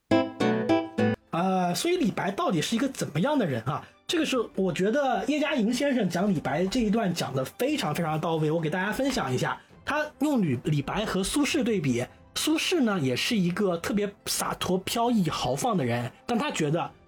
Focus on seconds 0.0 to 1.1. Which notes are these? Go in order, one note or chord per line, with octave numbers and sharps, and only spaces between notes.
C4 E4
B2 F#3 A3 D4 F#4
E4 G4
A2 G3 B3 F#4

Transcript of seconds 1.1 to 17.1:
呃，所以李白到底是一个怎么样的人啊？这个是我觉得叶嘉莹先生讲李白这一段讲的非常非常到位，我给大家分享一下。他用李李白和苏轼对比，苏轼呢也是一个特别洒脱、飘逸、豪放的人，但他觉得